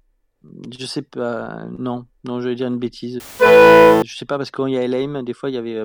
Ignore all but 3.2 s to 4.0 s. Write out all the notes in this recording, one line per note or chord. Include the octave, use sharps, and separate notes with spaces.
A2 E3 A3 B4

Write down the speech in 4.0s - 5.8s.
Je sais pas parce que quand il y a LM, des fois il y avait